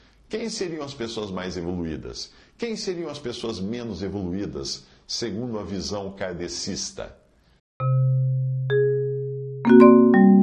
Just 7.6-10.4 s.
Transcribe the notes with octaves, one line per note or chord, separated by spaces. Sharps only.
C3
G#4
A#3 C4 F#4
D5 C6
G3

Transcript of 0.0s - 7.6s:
Quem seriam as pessoas mais evoluídas? Quem seriam as pessoas menos evoluídas, segundo a visão kardecista?